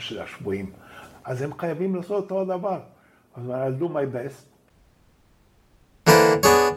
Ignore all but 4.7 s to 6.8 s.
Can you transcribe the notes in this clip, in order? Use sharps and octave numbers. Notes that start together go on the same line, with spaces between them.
D3 E3 A#3 D4 B4 C5
B3 D4 G#4 C#5